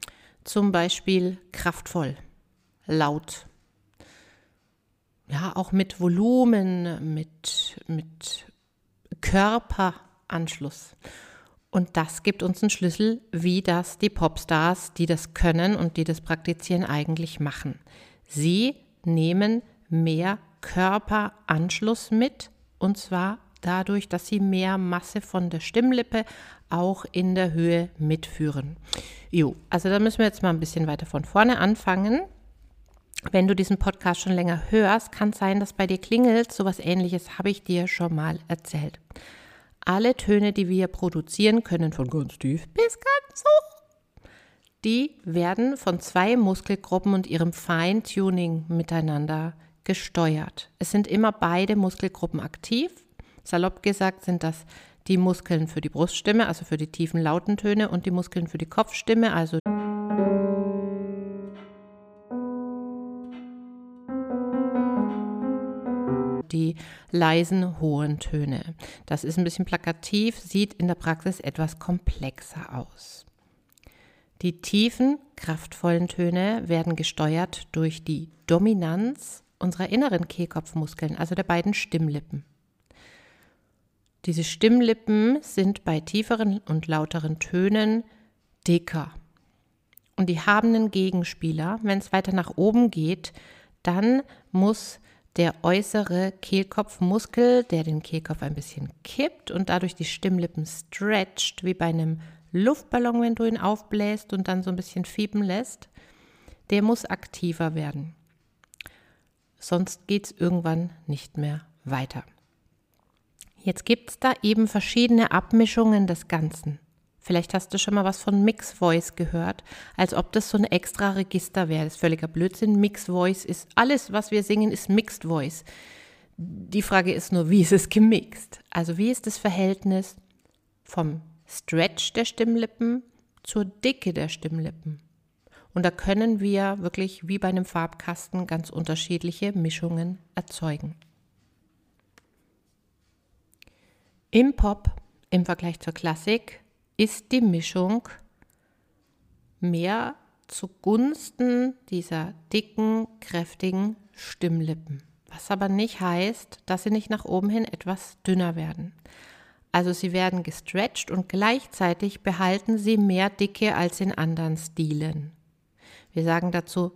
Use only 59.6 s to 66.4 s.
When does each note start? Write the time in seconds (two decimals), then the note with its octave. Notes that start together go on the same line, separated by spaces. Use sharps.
59.66 G#3
60.10 G#3
60.18 G3
60.26 G#3
62.31 B3
64.08 C4
64.30 B3
64.53 C4
64.75 B3
64.96 G#3
65.42 C4
65.86 B3
66.07 C3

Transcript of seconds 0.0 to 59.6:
Zum Beispiel kraftvoll, laut, ja, auch mit Volumen, mit, mit Körperanschluss. Und das gibt uns einen Schlüssel, wie das die Popstars, die das können und die das praktizieren, eigentlich machen. Sie nehmen mehr Körperanschluss mit und zwar dadurch, dass sie mehr Masse von der Stimmlippe auch in der Höhe mitführen. Jo, also da müssen wir jetzt mal ein bisschen weiter von vorne anfangen. Wenn du diesen Podcast schon länger hörst, kann es sein, dass bei dir klingelt. So was ähnliches habe ich dir schon mal erzählt. Alle Töne, die wir produzieren können, von ganz tief bis ganz hoch, die werden von zwei Muskelgruppen und ihrem Feintuning miteinander gesteuert. Es sind immer beide Muskelgruppen aktiv Salopp gesagt sind das die Muskeln für die Bruststimme, also für die tiefen lauten Töne und die Muskeln für die Kopfstimme, also